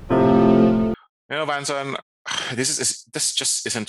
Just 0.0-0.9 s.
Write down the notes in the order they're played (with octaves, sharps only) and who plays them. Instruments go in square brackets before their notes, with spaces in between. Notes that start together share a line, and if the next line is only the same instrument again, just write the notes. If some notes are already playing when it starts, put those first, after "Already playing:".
[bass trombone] A2 [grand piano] C3 [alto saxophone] F3 [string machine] A3